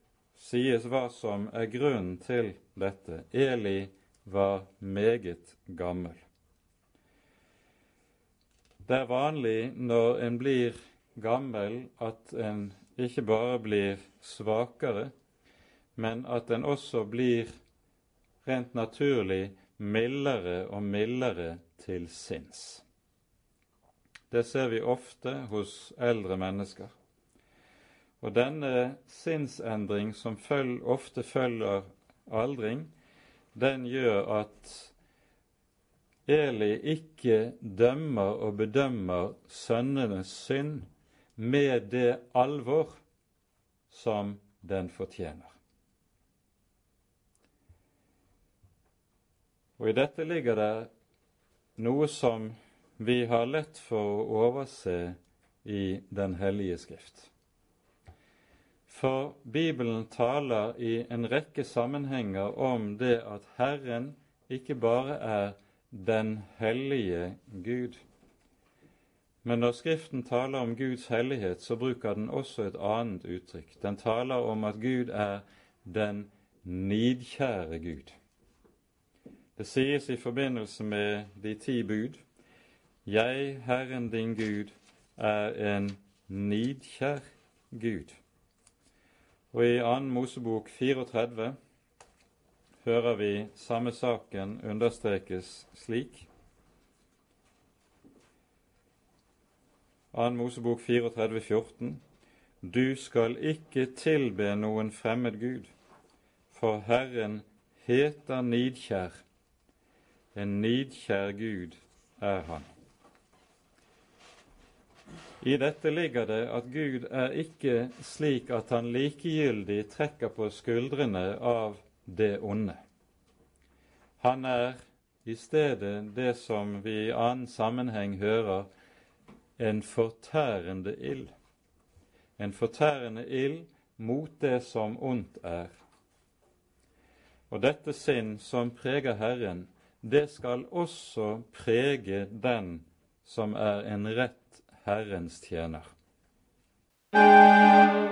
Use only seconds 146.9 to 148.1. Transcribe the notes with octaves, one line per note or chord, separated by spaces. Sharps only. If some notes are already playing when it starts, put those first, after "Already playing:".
G#3 D4 G5 G#5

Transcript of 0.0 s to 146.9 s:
sies hva som er grunnen til dette. Eli var meget gammel. Det er vanlig når en blir gammel, at en ikke bare blir svakere, men at en også blir rent naturlig mildere og mildere til sinns. Det ser vi ofte hos eldre mennesker. Og denne sinnsendring som følg, ofte følger aldring, den gjør at Eli ikke dømmer og bedømmer sønnenes synd med det alvor som den fortjener. Og i dette ligger det noe som vi har lett for å overse i Den hellige skrift. For Bibelen taler i en rekke sammenhenger om det at Herren ikke bare er den hellige Gud. Men når Skriften taler om Guds hellighet, så bruker den også et annet uttrykk. Den taler om at Gud er den nidkjære Gud. Det sies i forbindelse med de ti bud Jeg, Herren din Gud, er en nidkjær Gud. Og i 2. Mosebok 34 hører vi samme saken understrekes slik. 2. Mosebok 34, 14. Du skal ikke tilbe noen fremmed gud, for Herren heter nidkjær en nidkjær Gud er han. I dette ligger det at Gud er ikke slik at han likegyldig trekker på skuldrene av det onde. Han er i stedet det som vi i annen sammenheng hører, en fortærende ild. En fortærende ild mot det som ondt er. Og dette sinn som preger Herren, det skal også prege den som er en rett Herrens tjener.